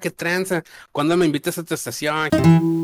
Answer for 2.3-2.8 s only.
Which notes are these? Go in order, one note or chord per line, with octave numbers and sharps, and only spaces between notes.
D#4
C3
E3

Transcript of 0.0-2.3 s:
¿Qué tranza? ¿Cuándo me invitas a tu estación?